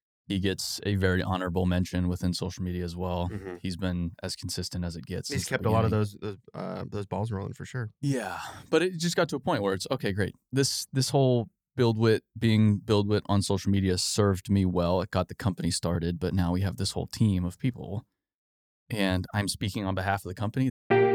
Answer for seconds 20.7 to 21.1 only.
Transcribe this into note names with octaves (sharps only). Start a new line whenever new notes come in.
A#2 A#3 G4